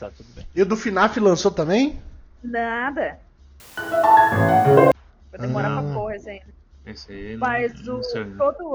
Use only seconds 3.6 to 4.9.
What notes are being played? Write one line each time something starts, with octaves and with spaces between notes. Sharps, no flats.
F#6
E5
A5
G#6
A1
F#5
C#3
C5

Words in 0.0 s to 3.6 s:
tá, tudo bem. E o do FNAF lançou também? Nada.